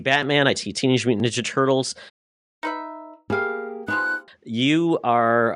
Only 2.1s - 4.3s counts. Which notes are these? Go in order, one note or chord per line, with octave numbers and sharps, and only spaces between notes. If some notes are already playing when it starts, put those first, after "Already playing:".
D#4 B4 E5
G3 A#3 G4 G#4 F5
F3 G#3 B3 D#4 F#6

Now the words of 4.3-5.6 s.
You are